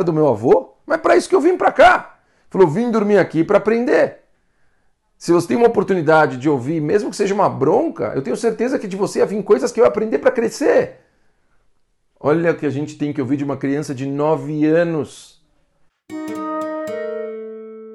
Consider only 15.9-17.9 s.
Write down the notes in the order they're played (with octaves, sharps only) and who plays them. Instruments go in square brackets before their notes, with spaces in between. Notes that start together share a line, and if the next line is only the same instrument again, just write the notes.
[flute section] D#4 [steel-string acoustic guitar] F#4
[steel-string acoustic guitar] A3
G3
[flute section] D#5
[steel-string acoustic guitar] G3
[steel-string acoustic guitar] A3 [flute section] A#4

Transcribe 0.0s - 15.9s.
do meu avô? Mas para isso que eu vim para cá. Ele falou: Vim dormir aqui para aprender. Se você tem uma oportunidade de ouvir, mesmo que seja uma bronca, eu tenho certeza que de você ia vir coisas que eu ia aprender para crescer. Olha o que a gente tem que ouvir de uma criança de 9 anos